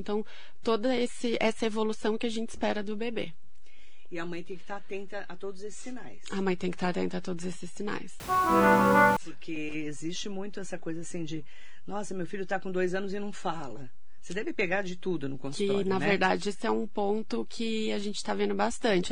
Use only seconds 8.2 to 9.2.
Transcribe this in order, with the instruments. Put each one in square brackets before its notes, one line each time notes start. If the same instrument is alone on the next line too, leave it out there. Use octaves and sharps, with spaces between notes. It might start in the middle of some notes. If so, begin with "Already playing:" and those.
[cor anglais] F#4
[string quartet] B2 G3 B3 [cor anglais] E4
[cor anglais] D4
C#4
D4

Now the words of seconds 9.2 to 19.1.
Porque existe muito essa coisa assim de, nossa, meu filho está com dois anos e não fala. Você deve pegar de tudo no Que, consultório, na né? verdade, esse é um ponto que a gente está vendo bastante.